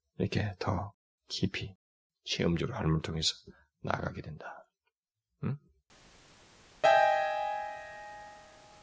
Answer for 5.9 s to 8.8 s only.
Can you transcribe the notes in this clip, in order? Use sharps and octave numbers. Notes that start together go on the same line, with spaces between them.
D#5 E5 G5 G#5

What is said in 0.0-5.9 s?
이렇게 더 깊이 체험적으로 삶을 통해서 나아가게 된다. 응?